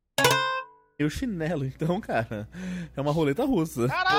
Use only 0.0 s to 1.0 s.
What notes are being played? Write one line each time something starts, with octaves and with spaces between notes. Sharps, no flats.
C#4
B4
C5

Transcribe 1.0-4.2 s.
E o chinelo. Então, cara, é uma roleta russa.